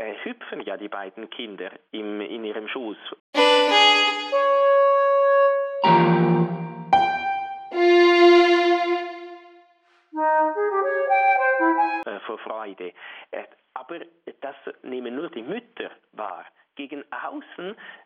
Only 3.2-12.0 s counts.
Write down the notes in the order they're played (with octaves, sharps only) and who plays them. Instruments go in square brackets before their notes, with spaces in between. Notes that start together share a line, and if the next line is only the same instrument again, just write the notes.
[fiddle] D4 B4
G#4
[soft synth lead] C#5
[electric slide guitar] E3 F3 A#3 G4 A#5
[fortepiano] G5
[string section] F4
[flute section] D#4
G#4
G4
C#5
G5
C5
E4
G#5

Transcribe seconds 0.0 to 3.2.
hüpfen ja die beiden Kinder im, in ihrem Schoß